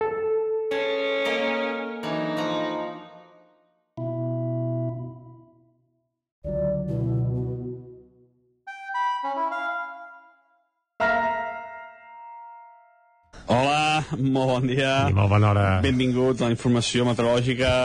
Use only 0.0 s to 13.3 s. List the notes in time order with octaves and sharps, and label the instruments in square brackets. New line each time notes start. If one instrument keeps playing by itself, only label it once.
[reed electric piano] A4
[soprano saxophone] C#4 [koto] G#4 A5
[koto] A#3 A#4 D#5
[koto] E3 F#3 D4 [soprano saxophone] D#4
[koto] F3 F#4 A#5
[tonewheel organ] B2 E4
[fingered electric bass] C#2 D3 F#3 [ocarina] D5
[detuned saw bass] B2 [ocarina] E4
[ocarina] F#4
[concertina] G5
B5
C#4
E4
F5
[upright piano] E5 F5 A#5 F6 A#6